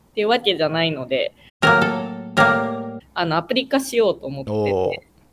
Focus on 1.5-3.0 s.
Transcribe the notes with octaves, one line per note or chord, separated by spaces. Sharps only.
A2 F#3 A#3 A#4
A4
A2 G3 A#3 A#4